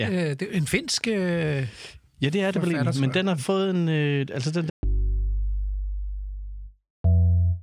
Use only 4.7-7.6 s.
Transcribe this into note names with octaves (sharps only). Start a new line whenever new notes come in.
G1
F2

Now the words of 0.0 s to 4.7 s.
Ja. Øh, det er en finsk... Øh, Ja, det er det vel egentlig, men den har fået en, øh, altså den, den